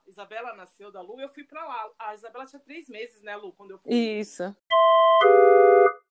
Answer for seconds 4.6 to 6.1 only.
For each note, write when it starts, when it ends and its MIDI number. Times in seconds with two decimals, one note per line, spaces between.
4.71 5.20 76
4.71 5.20 84
5.22 5.86 67
5.22 5.86 68
5.22 5.86 71
5.22 5.86 77